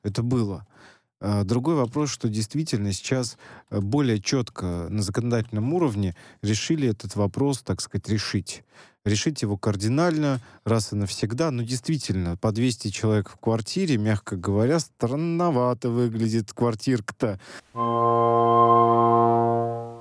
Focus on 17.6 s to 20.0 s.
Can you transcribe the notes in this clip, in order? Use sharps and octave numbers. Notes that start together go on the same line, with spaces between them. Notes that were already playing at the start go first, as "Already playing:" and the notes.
A#2 C6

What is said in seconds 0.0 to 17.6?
Это было. А Другой вопрос, что действительно сейчас э, более четко на законодательном уровне решили этот вопрос, так сказать, решить. Решить его кардинально, раз и навсегда. Но действительно, по 200 человек в квартире, мягко говоря, странновато выглядит квартирка-то.